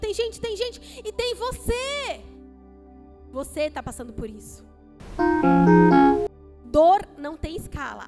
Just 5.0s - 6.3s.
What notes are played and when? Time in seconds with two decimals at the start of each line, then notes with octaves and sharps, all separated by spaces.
5.19 D#4 F4
5.43 F3 C#4
5.66 D#4 G#4
5.91 C#4 F4